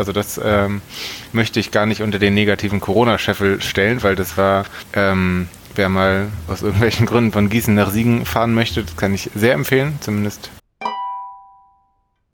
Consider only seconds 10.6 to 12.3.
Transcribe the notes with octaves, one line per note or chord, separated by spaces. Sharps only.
G5 B5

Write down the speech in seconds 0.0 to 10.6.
Also das ähm, möchte ich gar nicht unter den negativen Corona-Scheffel stellen, weil das war, ähm, wer mal aus irgendwelchen Gründen von Gießen nach Siegen fahren möchte, das kann ich sehr empfehlen, zumindest